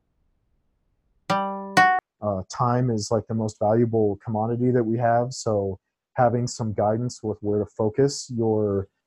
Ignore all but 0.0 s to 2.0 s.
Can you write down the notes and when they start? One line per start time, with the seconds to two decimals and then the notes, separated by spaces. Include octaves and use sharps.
1.30 G3
1.77 F#4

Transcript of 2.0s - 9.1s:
Uh, time is like the most valuable commodity that we have. So having some guidance with where to focus your